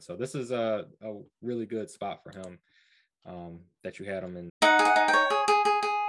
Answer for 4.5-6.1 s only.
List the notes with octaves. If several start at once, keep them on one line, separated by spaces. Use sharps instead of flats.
D#4 F#5
G#4
F#5
D#4
G5
C#5
G#4
G#4
G#4
G#4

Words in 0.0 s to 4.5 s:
So this is a, a really good spot for him. Um, that you had him in.